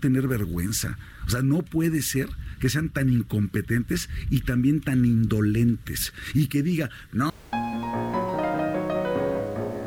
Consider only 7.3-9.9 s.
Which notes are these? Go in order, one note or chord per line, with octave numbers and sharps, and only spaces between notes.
A#2 G#5
A#2
A#5
A#1
F#3 B5
D#3 A#5
D#5
F5
D#3 D#5
F#3 C#5
F#3 D#5
B4
C#2 C#5
G#2
A#1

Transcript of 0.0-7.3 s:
tener vergüenza. O sea, no puede ser que sean tan incompetentes y también tan indolentes. Y que diga, no,